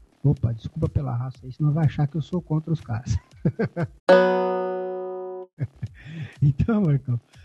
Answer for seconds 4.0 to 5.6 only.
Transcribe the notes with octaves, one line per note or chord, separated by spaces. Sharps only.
F#3 B3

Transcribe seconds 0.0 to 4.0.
opa, desculpa pela raça aí, senão vai achar que eu sou contra os caras.